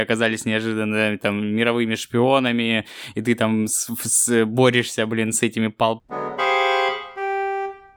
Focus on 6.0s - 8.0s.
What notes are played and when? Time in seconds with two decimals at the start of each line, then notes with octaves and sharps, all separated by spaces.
6.10 D3 F#3 G#3 B3
6.38 G4 G#4 C5 F5 B5 C#6
7.17 G4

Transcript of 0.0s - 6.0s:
оказались неожиданно там мировыми шпионами, и ты там с, с, борешься, блин, с этими Пал